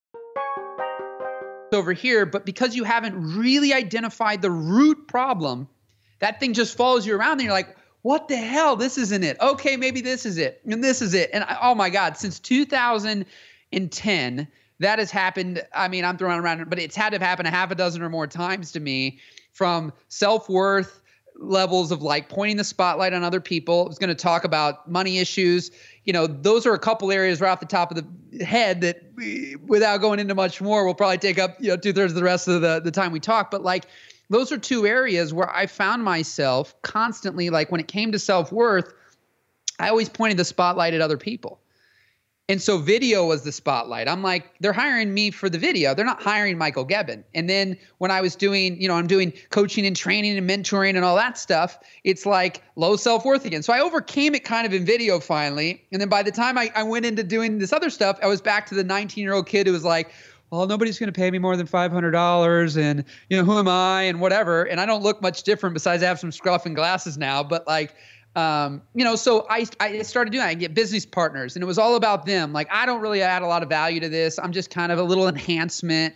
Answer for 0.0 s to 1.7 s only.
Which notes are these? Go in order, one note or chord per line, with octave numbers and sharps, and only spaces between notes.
A#4
C#5 G#5 C#6
G4
C5 D#5 G5 A#5
G4
C5 D#5 G5
G4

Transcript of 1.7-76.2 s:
over here. But because you haven't really identified the root problem, that thing just follows you around and you're like, what the hell? This isn't it. Okay, maybe this is it. And this is it. And I, oh my God, since 2010, that has happened. I mean, I'm throwing around, but it's had to happen a half a dozen or more times to me from self worth levels of like pointing the spotlight on other people. I was going to talk about money issues. You know, those are a couple areas right off the top of the head that, we, without going into much more, will probably take up you know two thirds of the rest of the the time we talk. But like, those are two areas where I found myself constantly like when it came to self worth, I always pointed the spotlight at other people. And so video was the spotlight. I'm like, they're hiring me for the video. They're not hiring Michael Gebben. And then when I was doing, you know, I'm doing coaching and training and mentoring and all that stuff, it's like low self worth again. So I overcame it kind of in video finally. And then by the time I, I went into doing this other stuff, I was back to the 19 year old kid who was like, well, nobody's going to pay me more than $500 and, you know, who am I and whatever. And I don't look much different besides I have some scruff and glasses now. But like, um, you know, so I, I started doing that. I get business partners and it was all about them. Like, I don't really add a lot of value to this. I'm just kind of a little enhancement